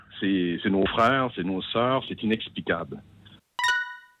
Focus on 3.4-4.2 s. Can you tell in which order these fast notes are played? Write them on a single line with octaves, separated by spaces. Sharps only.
B5 A#6 F#6